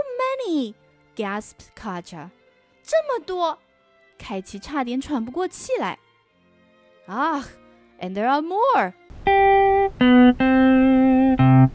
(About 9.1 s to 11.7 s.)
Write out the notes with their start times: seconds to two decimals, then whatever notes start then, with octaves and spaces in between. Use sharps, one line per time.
9.27 G4
10.01 B3
10.40 C4
11.39 C3